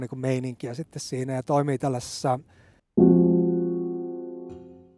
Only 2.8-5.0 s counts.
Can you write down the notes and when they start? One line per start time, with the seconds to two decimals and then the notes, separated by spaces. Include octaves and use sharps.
2.97 F3 G#3 C4 F#4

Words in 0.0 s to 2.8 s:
niin kuin meininkiä sitten siinä ja toimii tällaisessa